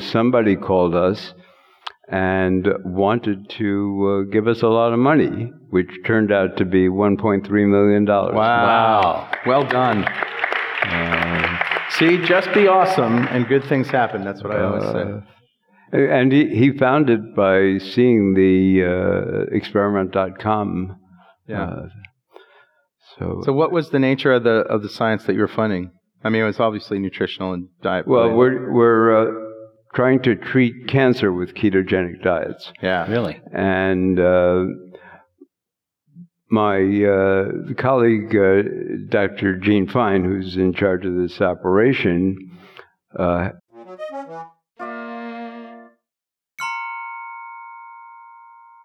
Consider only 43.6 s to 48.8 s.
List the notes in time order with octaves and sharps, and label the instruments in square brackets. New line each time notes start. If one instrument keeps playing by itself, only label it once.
[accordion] A#2
F#3
D#5
C#4
E3
[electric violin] A#3 [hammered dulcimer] F4 D5 E5
[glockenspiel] A#5 C6 F6 C#7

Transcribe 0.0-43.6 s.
somebody called us and wanted to uh, give us a lot of money, which turned out to be $1.3 million. wow, well done. See, just be awesome, and good things happen. That's what I always say. And he, he found it by seeing the uh, experiment.com. Yeah. So, So, what was the nature of the of the science that you were funding? I mean, it was obviously nutritional and diet. well, related. we're, we're uh, trying to treat cancer with ketogenic diets. yeah, really? And uh, my uh, colleague, uh, Dr. Gene Fine, who's in charge of this operation, uh,